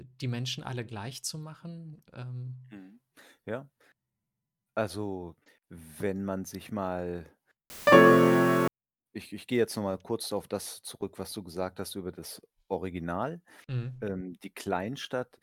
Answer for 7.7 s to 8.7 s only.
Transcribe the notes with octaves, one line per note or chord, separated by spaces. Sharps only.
D5
C3 F3 A3 C#5